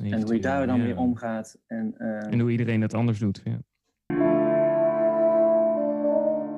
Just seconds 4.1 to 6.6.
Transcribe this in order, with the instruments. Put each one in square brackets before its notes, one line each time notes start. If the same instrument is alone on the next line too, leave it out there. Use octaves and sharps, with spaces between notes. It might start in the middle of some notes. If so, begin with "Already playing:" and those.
Already playing: [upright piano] D3 F3 A3
[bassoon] E4
D4
D4
D#4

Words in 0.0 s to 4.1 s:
En hoe je daar dan ja. mee omgaat. En, uh, en hoe iedereen het anders doet. Ja.